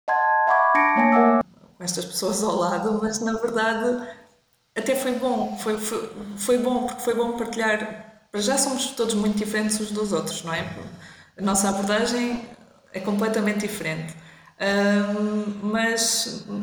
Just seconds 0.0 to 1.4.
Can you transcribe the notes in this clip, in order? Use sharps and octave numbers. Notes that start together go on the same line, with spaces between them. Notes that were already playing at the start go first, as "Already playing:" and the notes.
D#5 F#5 A5 C6 G#6
E5 F#5 B5 C#6 D6 G#6
D4 A5 A#6 C#7 D7
A3 A#3 C#5 G#5 A#6
A#4 E5 F#5 G#5 D6 E6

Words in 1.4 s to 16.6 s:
com estas pessoas ao lado, mas na verdade até foi bom. Foi, foi, foi bom, porque foi bom partilhar. Para já somos todos muito diferentes uns dos outros, não é? A nossa abordagem é completamente diferente. Mas,